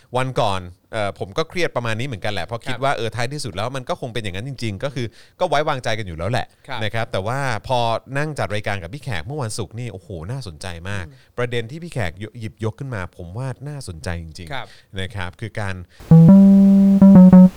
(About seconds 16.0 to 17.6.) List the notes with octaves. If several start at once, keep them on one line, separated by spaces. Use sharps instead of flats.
E3
G3
G3
F#3
F#3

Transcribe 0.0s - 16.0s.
วันก่อนเอ่อผมก็เครียดประมาณนี้เหมือนกันแหละเพราะคิดครับว่าเออท้ายที่สุดแล้วมันก็คงเป็นอย่างนั้นจริง ๆ ก็คือก็ไว้วางใจกันอยู่แล้วแหละครับนะครับแต่ว่าพอนั่งจัดรายการกับพี่แขกเมื่อวันศุกร์นี่โอ้โหน่าสนใจมากประเด็นที่พี่แขกหยิบยกขึ้นมา ผมว่าน่าสนใจจริงครับๆนะครับคือการ